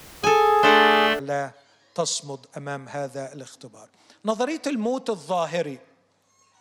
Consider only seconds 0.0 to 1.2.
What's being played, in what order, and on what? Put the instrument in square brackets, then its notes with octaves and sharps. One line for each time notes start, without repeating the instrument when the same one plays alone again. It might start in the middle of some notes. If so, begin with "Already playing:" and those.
[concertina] G#4 [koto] A4 G#5
[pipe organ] A3 D5 C6 [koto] D4 A4 F#5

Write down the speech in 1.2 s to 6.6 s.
لا تصمد أمام هذا الاختبار. نظرية الموت الظاهري.